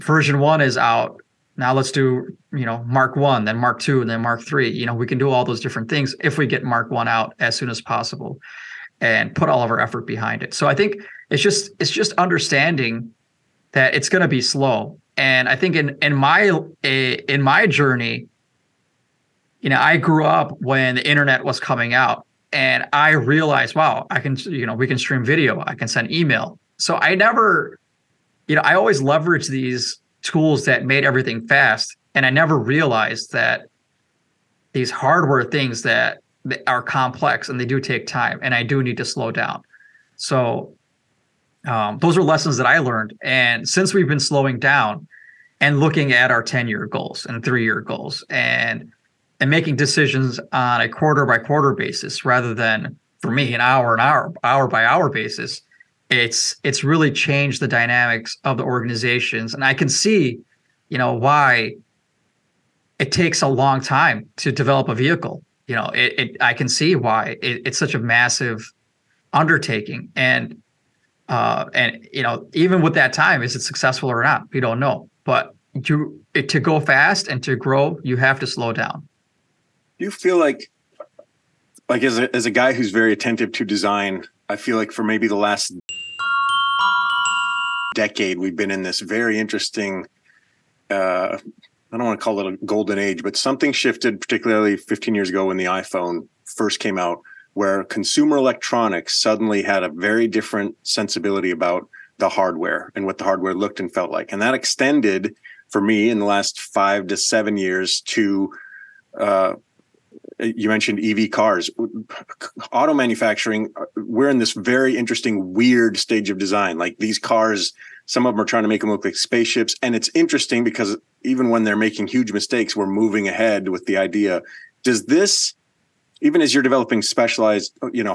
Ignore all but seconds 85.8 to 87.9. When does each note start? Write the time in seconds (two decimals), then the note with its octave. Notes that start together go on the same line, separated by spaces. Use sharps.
85.89 F7
86.19 C#6 F6
86.49 G7
86.79 B5 D6 F6
87.10 F#7
87.25 F7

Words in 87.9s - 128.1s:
decade, we've been in this very interesting. Uh, I don't want to call it a golden age, but something shifted, particularly 15 years ago when the iPhone first came out, where consumer electronics suddenly had a very different sensibility about the hardware and what the hardware looked and felt like. And that extended for me in the last five to seven years to uh, you mentioned EV cars, auto manufacturing. We're in this very interesting, weird stage of design. Like these cars, some of them are trying to make them look like spaceships. And it's interesting because even when they're making huge mistakes, we're moving ahead with the idea. Does this, even as you're developing specialized, you know,